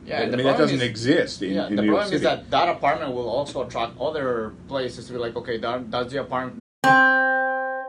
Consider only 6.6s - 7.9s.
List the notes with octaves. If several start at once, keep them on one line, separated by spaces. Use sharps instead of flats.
C4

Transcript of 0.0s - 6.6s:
Yeah, I mean that doesn't is- exist in, yeah, in the New problem is that that apartment will also attract other places to be like, okay, that, that's the apartment,